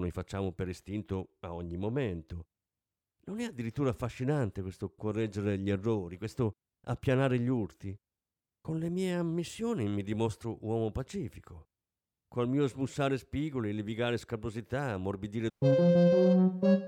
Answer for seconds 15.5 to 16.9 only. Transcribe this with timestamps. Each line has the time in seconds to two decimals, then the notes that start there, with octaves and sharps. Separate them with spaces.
15.62 C#3 C5
15.78 F3
15.95 F3
16.12 F#3
16.62 G3 C#5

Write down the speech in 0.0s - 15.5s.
noi facciamo per istinto a ogni momento. Non è addirittura affascinante questo correggere gli errori, questo appianare gli urti? Con le mie ammissioni mi dimostro uomo pacifico. Col mio smussare spigoli, levigare scabosità, ammorbidire